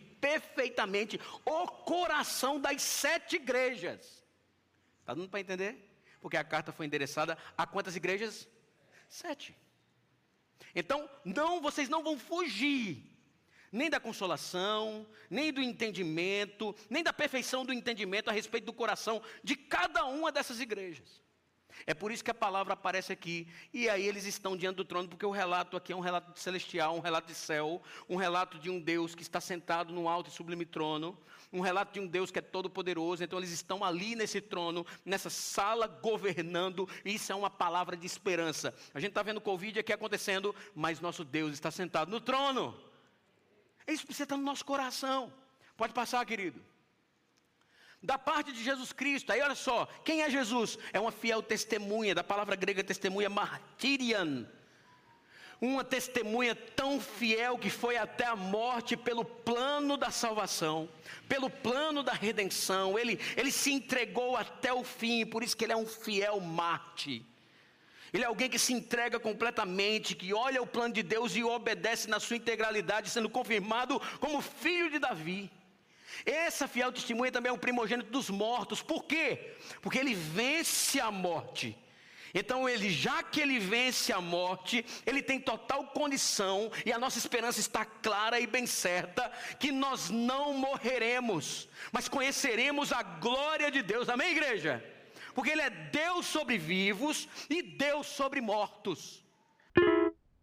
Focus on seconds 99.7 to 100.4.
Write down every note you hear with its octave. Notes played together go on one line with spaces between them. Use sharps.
E4 F4 G#4